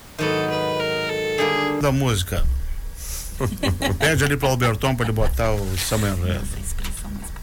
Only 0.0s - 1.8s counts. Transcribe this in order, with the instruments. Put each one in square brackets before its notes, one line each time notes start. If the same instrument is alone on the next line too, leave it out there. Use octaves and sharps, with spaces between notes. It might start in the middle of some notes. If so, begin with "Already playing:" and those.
[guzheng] G#2 D#3 F#3 B3 [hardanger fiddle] A4
[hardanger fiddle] B4
A#4
A4
[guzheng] D3 G3 A#3 D4 [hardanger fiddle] G#4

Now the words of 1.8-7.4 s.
da música. Pede ali para o Alberton para ele botar o samba enredo.